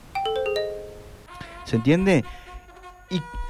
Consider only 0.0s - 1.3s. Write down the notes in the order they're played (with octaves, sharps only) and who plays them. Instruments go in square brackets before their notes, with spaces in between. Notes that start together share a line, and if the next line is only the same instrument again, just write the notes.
[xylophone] G5
A4
C5
G#4
D#5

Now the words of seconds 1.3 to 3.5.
¿Se entiende? Y,